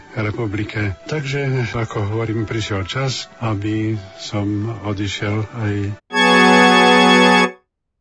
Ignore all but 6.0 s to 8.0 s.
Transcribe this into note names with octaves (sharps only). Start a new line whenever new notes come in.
F#3 B3 G#4 A5 C#6 G#6